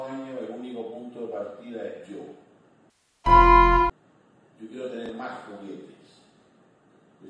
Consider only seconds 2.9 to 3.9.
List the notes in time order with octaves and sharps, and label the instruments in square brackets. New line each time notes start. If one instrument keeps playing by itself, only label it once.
[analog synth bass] F1 [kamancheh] F4 [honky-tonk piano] B5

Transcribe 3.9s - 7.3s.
Yo quiero tener más juguetes. Y